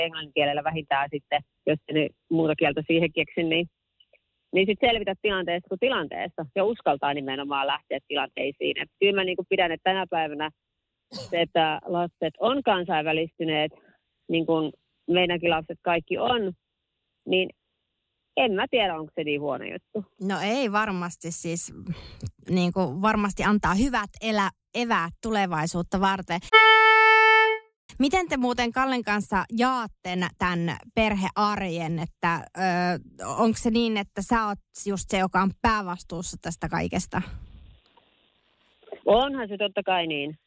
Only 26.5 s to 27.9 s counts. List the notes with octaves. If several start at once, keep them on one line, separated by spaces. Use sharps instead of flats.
A4